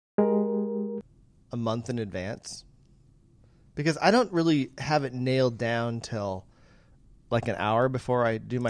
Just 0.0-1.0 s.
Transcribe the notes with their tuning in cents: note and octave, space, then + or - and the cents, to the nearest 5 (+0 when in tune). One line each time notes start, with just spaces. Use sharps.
G#3 +0 G4 +0 A#4 +15